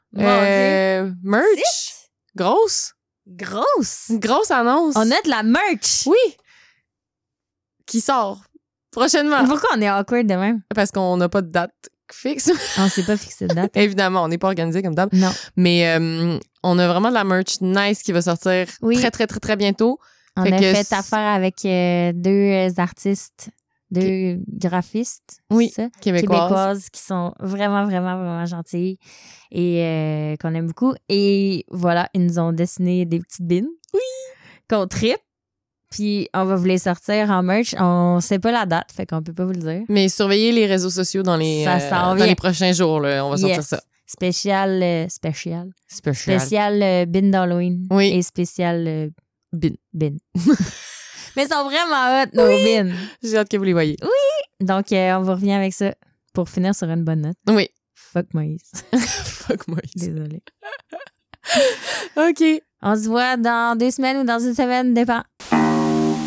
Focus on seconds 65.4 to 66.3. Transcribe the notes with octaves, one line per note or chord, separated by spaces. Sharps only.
D#2